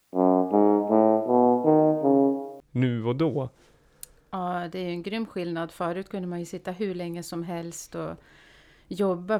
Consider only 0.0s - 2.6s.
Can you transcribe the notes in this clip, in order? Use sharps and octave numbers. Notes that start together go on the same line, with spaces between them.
F#2
G#2
A2
B2
D#3
C#3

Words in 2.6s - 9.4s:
nu och då? Ja, det är ju en grym skillnad. Förut kunde man ju sitta hur länge som helst och jobba